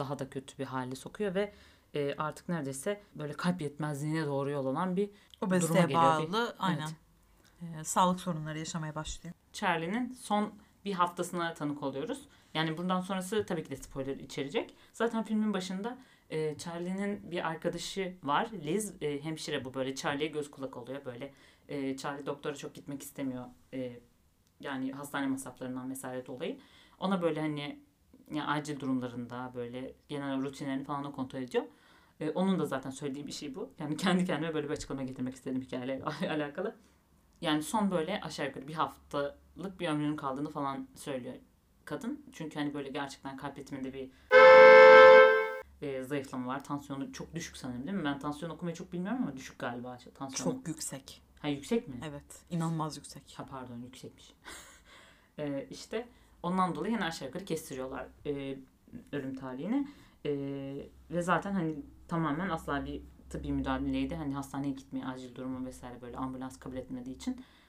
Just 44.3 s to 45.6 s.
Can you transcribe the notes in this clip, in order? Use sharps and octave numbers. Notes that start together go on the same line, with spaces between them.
A4 C5